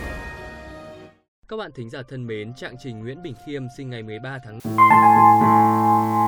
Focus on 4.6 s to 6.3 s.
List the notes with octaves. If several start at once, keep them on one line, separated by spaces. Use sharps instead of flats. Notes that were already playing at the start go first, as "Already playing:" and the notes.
A2
C6
A2 A5
G#5
A2
A2